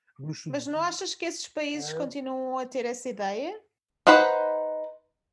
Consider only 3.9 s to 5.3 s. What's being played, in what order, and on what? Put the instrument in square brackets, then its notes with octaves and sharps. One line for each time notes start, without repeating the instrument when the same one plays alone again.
[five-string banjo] D#4 B4 C5 F#5 B5